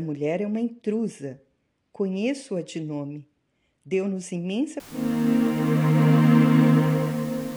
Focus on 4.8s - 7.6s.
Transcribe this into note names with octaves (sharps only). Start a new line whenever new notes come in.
D#3 A#3 C4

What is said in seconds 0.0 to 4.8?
mulher é uma intrusa. Conheço-a de nome. Deu-nos imensa